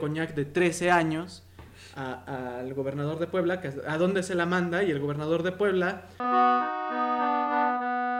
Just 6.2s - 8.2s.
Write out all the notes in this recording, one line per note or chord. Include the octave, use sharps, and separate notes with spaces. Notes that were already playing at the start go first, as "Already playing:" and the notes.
Already playing: B3
F#4
D#4
B3
D4
B3
B3